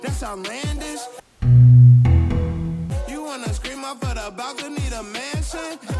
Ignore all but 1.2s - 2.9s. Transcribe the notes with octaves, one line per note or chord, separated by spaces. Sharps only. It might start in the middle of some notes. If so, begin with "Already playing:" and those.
B2
E2
E3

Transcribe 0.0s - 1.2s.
That's outlandish.